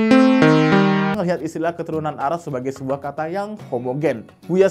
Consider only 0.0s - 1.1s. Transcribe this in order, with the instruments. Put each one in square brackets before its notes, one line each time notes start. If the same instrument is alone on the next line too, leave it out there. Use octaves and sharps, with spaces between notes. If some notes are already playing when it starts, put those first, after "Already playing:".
Already playing: [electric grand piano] A3
C4
D#3
G3